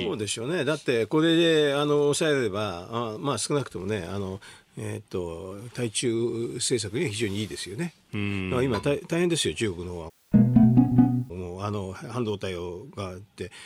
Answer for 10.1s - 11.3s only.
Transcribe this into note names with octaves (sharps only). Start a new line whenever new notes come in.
B2 G#3 A#3
A3 B3
B2
B3 C#4
B2
B3 C#4